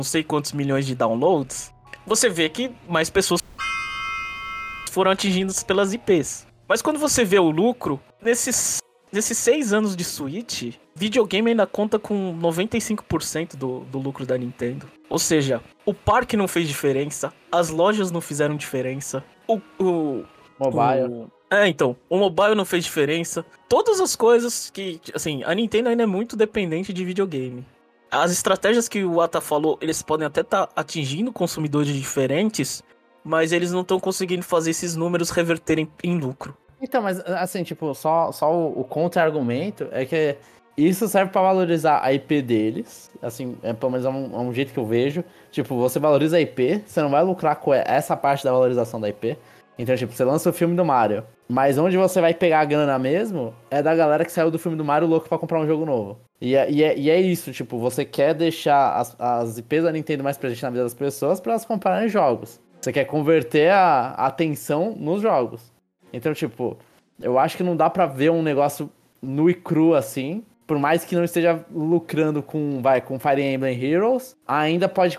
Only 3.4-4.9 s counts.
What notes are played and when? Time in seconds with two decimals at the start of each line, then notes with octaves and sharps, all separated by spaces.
3.59 C#6 D#6 E6 G6 C7 D#7